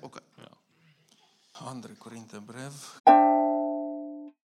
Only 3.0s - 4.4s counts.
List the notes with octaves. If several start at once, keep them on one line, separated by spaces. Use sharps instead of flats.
D4 C5 E5 G5